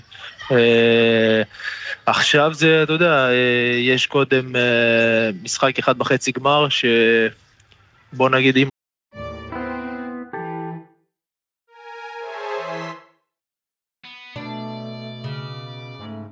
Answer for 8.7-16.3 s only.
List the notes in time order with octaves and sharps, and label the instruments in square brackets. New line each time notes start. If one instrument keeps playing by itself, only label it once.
[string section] D#2 A2 D5
[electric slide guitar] B3 E4 [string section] C4
[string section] E3 [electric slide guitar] G4 A4
[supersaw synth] A#4 G#5
G#4 C5 C#5 E5 G#5 A5
E3 C6 E6 B6
[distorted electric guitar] B3
[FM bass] B2 [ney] A3 [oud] D4 [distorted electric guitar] D5
[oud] C#3
[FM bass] G#2 [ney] A3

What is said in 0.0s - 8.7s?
אה, עכשיו זה, אתה יודע, אה, יש קודם אה, משחק אחד בחצי גמר, שבוא נגיד אם